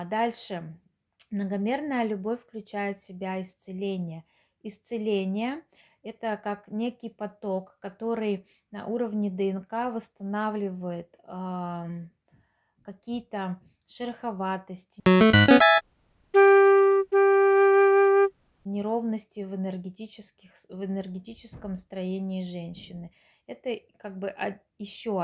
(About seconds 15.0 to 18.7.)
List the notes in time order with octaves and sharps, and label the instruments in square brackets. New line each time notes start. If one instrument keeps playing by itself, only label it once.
[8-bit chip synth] F#3
A3
G#2 F#6 B6
B3 C#4
E5 G#5 A6
[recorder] G4
G4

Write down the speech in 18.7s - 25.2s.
неровности в, энергетических, в энергетическом строении женщины. Это как бы еще